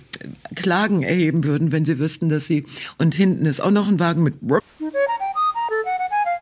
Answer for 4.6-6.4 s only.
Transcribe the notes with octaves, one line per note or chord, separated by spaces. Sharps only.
D#4
C#5
A#5
G5
D#6
A#5
A4
F#5
F#5
G#5
F5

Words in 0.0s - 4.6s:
Klagen erheben würden, wenn sie wüssten, dass sie und hinten ist auch noch ein Wagen mit